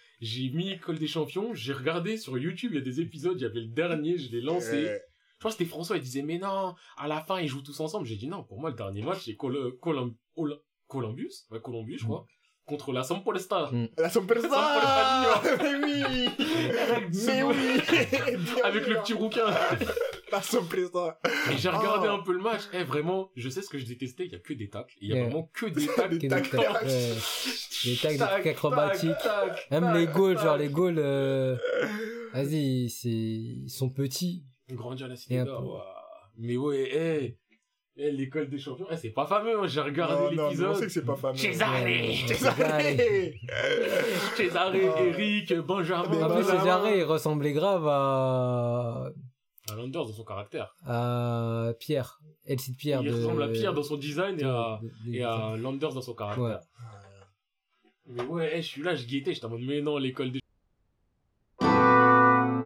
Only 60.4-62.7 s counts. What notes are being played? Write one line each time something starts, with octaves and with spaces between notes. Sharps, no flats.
A#2 C4 F#4 A4 B4 D6